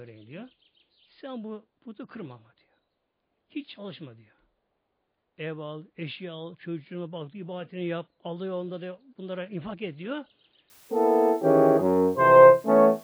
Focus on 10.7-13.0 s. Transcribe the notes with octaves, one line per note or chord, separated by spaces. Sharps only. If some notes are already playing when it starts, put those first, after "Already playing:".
A#3 B3 E4 A4
D#3 E3 C#4 G4 G#4
F#2
F2 C3 E3 C5
E3 A3 B3 C#4